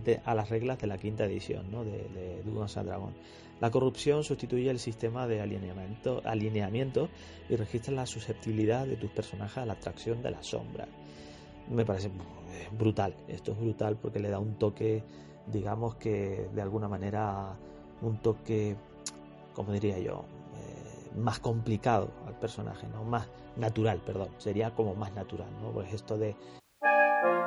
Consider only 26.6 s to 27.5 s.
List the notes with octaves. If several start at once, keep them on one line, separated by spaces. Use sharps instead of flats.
A#3 D4 D5 G5 G#5
F3 A#3 F4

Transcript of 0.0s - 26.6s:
a las reglas de la quinta edición ¿no? de, de Dungeons Dragon. La corrupción sustituye el sistema de alineamiento, alineamiento y registra la susceptibilidad de tus personajes a la atracción de la sombra. Me parece brutal, esto es brutal porque le da un toque, digamos que de alguna manera, un toque, como diría yo, más complicado al personaje, ¿no? Más natural, perdón, sería como más natural, ¿no? Pues esto de,